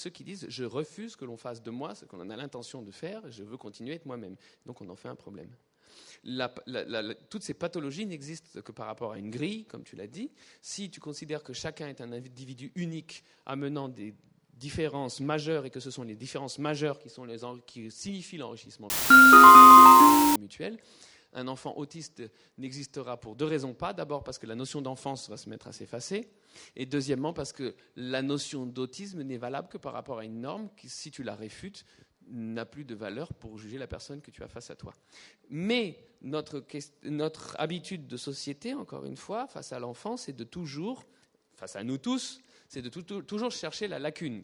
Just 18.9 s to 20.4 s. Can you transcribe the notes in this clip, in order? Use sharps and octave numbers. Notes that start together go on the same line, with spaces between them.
C4 F6
F4 G#4 D#6
C6
C4 D#6
C6
F4 G#4
A#5
D4